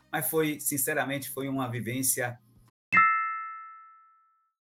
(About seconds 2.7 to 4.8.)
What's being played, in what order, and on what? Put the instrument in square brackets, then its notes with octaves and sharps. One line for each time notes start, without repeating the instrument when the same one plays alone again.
[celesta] E6 A6 A#6 C7 E7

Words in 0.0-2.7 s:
Mas foi, sinceramente, foi uma vivência,